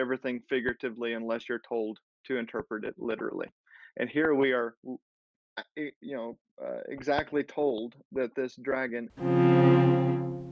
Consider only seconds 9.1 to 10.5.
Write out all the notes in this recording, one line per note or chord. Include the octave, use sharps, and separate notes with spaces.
C#3 F3 C4